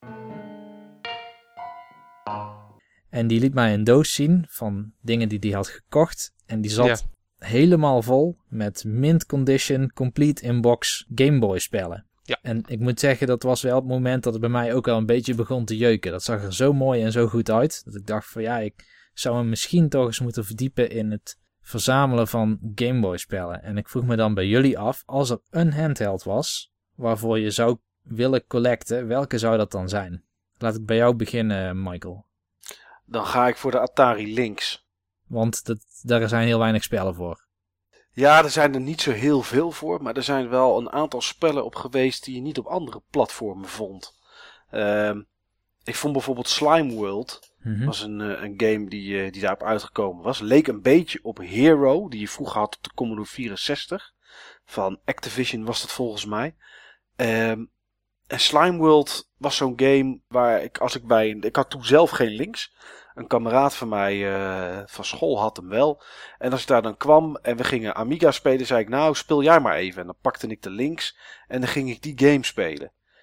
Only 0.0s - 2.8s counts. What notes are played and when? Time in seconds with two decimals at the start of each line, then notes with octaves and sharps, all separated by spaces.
0.02 B2 A3
0.29 D3 G#3
1.05 A#4 F5
1.57 F5 F#5 B5
2.27 G#2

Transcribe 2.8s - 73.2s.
En die liet mij een doos zien van dingen die hij had gekocht. En die zat ja helemaal vol met mint condition, complete inbox Game Boy spellen. Ja. En ik moet zeggen, dat was wel het moment dat het bij mij ook wel een beetje begon te jeuken. Dat zag er zo mooi en zo goed uit. Dat ik dacht van ja, ik zou me misschien toch eens moeten verdiepen in het verzamelen van Game Boy spellen. En ik vroeg me dan bij jullie af, als er een handheld was waarvoor je zou willen collecten, welke zou dat dan zijn? Laat ik bij jou beginnen, Michael. Dan ga ik voor de Atari Lynx. Want dat, daar zijn heel weinig spellen voor. Ja, er zijn er niet zo heel veel voor. Maar er zijn wel een aantal spellen op geweest die je niet op andere platformen vond. Uh, ik vond bijvoorbeeld Slime World. Mm -hmm. was een, uh, een game die, uh, die daarop uitgekomen was. Leek een beetje op Hero, die je vroeger had op de Commodore 64. Van Activision was dat volgens mij. Um, en Slime World was zo'n game waar ik, als ik bij. Ik had toen zelf geen links. Een kameraad van mij uh, van school had hem wel. En als ik daar dan kwam en we gingen Amiga spelen, zei ik nou speel jij maar even. En dan pakte ik de links en dan ging ik die game spelen.